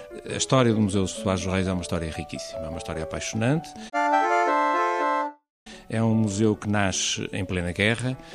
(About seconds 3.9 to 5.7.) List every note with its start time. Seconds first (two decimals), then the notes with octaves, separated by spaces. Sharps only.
3.94 D4 D5 F5
4.12 E5 G5
4.21 F4 A4
4.30 D5 F5
4.47 D4 C5 E5
4.74 F4 A4
4.99 D4